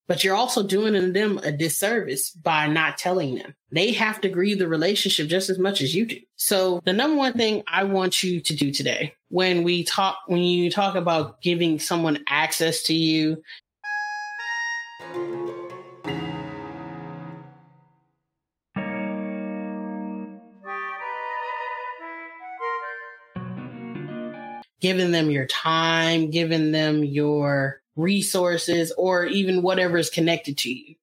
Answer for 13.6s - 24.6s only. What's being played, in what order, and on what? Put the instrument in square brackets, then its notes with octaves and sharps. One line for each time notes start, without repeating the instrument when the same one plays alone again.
[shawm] G#5
A#5
[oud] E3 F3 C#4
D3 F4
D2 C#3
F3 A#4 C#5
C3 F#3
[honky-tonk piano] E2 G#2 C#3 B6 F7
[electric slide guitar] G3 A#3 D#4 C#5
[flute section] G4 D5 C#6 D#6
B4 D5 D#5 A#5
E4
F#5
A#4 C6 F6
D5 G6
[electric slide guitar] B2 F#3
C3 D#3 G3 B3
A#3 F#4
D3 G3 D4 F4
A#3 D4 F4 D#5
D5 G5 G#5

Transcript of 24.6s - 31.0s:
giving them your time, giving them your resources, or even whatever is connected to you.